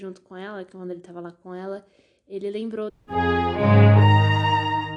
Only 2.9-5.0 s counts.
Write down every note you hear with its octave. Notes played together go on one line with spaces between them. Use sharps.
F2 G#4
G#2 C#3 F#3 G#3
D#3 A#5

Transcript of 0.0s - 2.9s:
junto com ela, quando ele estava lá com ela, ele lembrou